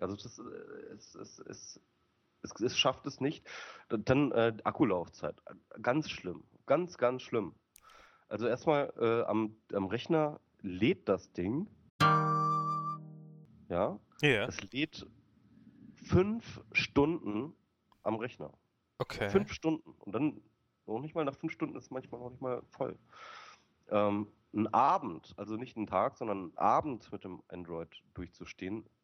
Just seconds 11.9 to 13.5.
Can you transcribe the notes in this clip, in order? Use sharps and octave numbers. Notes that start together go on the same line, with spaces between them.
D#3 G3 A#3 D6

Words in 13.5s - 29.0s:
ja, yeah. es lädt fünf Stunden am Rechner. Okay. Fünf Stunden und dann noch nicht mal nach fünf Stunden ist es manchmal noch nicht mal voll. Ähm, ein Abend, also nicht einen Tag, sondern einen Abend mit dem Android durchzustehen,